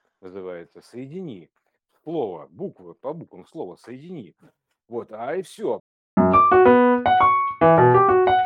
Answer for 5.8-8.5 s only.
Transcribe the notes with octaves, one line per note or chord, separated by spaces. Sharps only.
F#2
D6
F#4
B3
F#5
C#6
E3
B2
G4
F#4
F#5